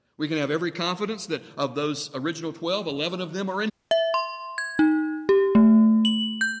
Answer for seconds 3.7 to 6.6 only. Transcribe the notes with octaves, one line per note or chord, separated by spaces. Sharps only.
E5
C6
G#6
D#4
G4
A3
F#7
G6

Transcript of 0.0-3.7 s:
We can have every confidence that of those original 12, 11 of them are in